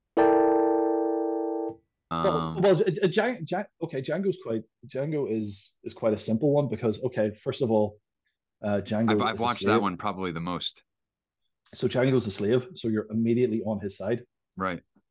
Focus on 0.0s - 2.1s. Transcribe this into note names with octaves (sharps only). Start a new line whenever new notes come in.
E4 A4 A#4 D5 G5 A5